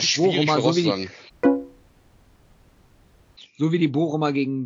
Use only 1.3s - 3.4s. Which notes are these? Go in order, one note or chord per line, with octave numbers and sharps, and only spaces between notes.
C#4 F4 B4